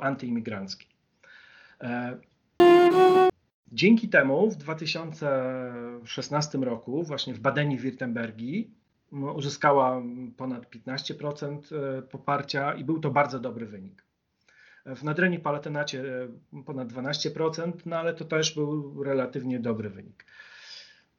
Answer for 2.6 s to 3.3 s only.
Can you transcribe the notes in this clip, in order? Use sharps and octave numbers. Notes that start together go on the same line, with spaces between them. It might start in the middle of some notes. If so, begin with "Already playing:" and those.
Already playing: F4
F#4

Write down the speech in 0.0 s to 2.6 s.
antyimigranckie. E,